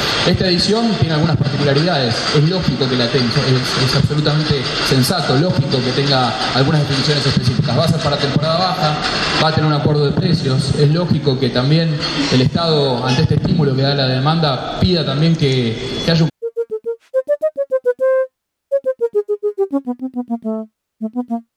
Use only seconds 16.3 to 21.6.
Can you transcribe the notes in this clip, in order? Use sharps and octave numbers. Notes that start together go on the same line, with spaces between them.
A#4
A#4
A4
A#4
C5
D5
D#5
C#5
C5
B4
C5
C#5
C5
A#4
G#4
G#4
G#4
G4
C#4
B3
C4
B3
A#3
A3
A3
B3
A#3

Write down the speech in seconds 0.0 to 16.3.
Esta edición tiene algunas particularidades. Es lógico que la tenga, es, absolutamente sensato, lógico que tenga algunas definiciones específicas. Va a ser para temporada baja, va a tener un acuerdo de precios. Es lógico que también el Estado, ante este estímulo que da la demanda, pida también que, que haya un